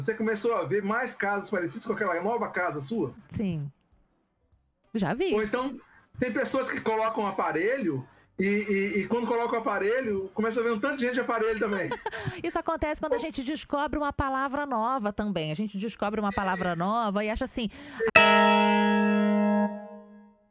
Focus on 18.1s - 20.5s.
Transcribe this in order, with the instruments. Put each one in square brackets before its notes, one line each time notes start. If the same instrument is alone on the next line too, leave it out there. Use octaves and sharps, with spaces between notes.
[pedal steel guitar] G#3 A#4 E5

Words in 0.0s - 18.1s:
Você começou a ver mais casas parecidas com aquela nova casa sua? Sim. Já vi. Ou então, tem pessoas que colocam um aparelho e, e, e, quando coloca o aparelho, começa a ver um tanto de gente de aparelho também. Isso acontece quando a gente descobre uma palavra nova também. A gente descobre uma palavra nova e acha assim, Isso.